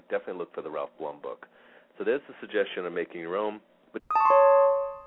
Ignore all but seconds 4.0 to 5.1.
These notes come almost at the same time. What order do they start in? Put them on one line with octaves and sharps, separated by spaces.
D#6 A5 C#6 C6 C#5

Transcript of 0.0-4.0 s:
definitely look for the Ralph Blum book. So there's the suggestion of making your own, but